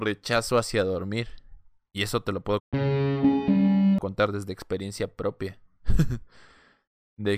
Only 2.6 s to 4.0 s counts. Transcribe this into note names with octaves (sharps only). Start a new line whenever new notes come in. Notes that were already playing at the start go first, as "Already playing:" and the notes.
C#3
C#4
G3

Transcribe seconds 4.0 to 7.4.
contar desde experiencia propia. de